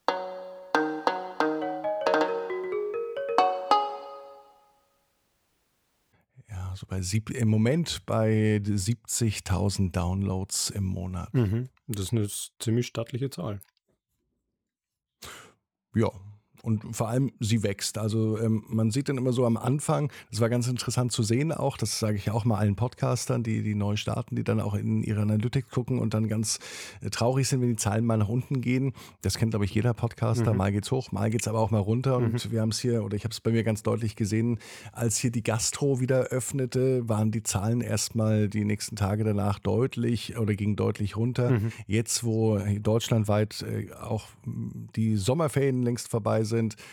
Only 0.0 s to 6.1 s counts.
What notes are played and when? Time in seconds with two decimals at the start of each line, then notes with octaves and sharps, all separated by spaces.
0.08 F#3 C#5
0.75 D#3
1.07 F#3
1.40 D#3 A#4 D#5
1.62 C#5 F#5
1.84 D#5 G#5
2.01 C#5
2.06 F#3 A#4 D#5
2.14 D#3
2.21 F#3
2.28 A#4
2.50 F#4
2.64 F#4
2.72 G#4
2.94 A#4
3.17 C#5
3.29 A#4
3.38 F#4 C#5
3.71 G#4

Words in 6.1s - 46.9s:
ja, so bei sieb, im Moment bei 70.000 Downloads im Monat. Mhm. Das ist eine ziemlich stattliche Zahl. Ja, und vor allem sie wächst. Also ähm, man sieht dann immer so am Anfang, das war ganz interessant zu sehen auch, das sage ich auch mal allen Podcastern, die, die neu starten, die dann auch in ihre Analytik gucken und dann ganz äh, traurig sind, wenn die Zahlen mal nach unten gehen. Das kennt, glaube ich, jeder Podcaster. Mhm. Mal geht's hoch, mal geht's aber auch mal runter. Mhm. Und wir haben es hier, oder ich habe es bei mir ganz deutlich gesehen, als hier die Gastro wieder öffnete, waren die Zahlen erstmal die nächsten Tage danach deutlich oder gingen deutlich runter. Mhm. Jetzt, wo deutschlandweit äh, auch die Sommerferien längst vorbei sind